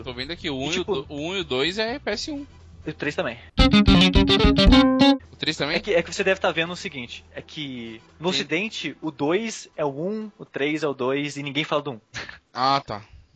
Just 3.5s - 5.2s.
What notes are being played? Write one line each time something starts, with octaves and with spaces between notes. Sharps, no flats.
C4 C#4
G#3
G3 C#4
F3
F#3
G3 C#4
G3
A3
G#3 C#4
G3
B3
C4 C#4
C#4